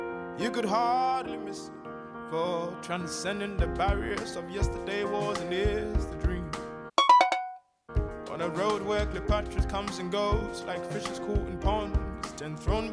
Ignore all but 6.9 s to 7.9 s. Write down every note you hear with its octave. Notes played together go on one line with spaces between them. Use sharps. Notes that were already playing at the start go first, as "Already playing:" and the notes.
C#6
B5
F#5
F#5